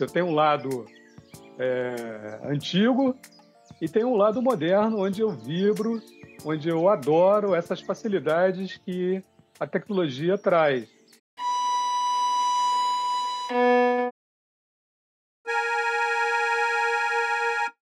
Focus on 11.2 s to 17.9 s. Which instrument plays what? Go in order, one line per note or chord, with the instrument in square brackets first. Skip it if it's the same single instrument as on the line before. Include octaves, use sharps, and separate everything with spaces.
[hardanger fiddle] B5
B3
[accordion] A#4 G#5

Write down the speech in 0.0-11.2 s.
Eu tenho um lado é, antigo e tenho um lado moderno, onde eu vibro, onde eu adoro essas facilidades que a tecnologia traz,